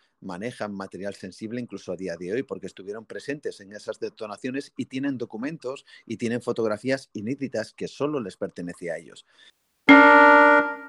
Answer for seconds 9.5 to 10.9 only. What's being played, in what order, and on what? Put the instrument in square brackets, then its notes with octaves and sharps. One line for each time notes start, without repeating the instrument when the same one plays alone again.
[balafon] C#4 [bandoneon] D4 A#4